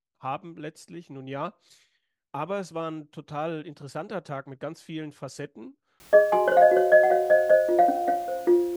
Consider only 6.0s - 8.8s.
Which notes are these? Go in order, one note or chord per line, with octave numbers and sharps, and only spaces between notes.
G#4 D#5
F#4 G#5 C6
C5 C#5
F5
D#5
F#4
C#5
C5 D#5
F#5
F#4 C#5 F5
C5 D#5
C5 D#5
F4
C#5 F5
C#4
C#4 C#5 F5
C5
F4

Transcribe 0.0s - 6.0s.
haben letztlich. Nun ja, aber es war ein total interessanter Tag mit ganz vielen Facetten